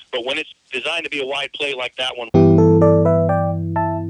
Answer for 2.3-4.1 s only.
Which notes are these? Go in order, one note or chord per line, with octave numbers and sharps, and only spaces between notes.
G2 E3 B3 E4 G4
A4
A4 D5
B4 E5
D5 G5
E5 A5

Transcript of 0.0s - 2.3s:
but when it's designed to be a wide play like that one